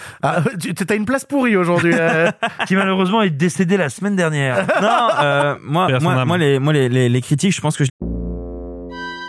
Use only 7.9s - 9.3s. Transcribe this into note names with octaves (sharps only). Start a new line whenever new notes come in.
A#1 F2
B5 G6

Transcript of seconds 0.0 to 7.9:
Ah, tu t'as une place pourrie aujourd'hui. euh. qui malheureusement est décédé la semaine dernière. non, euh, moi, moi, moi, les, moi les, les, les critiques, je pense que je